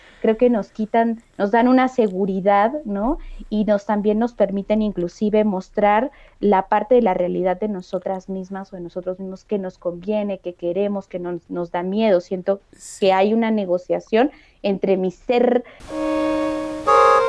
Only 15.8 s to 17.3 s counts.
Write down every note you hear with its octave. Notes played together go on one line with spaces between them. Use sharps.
D#4 C#5
G#4 A#4 C5 C#5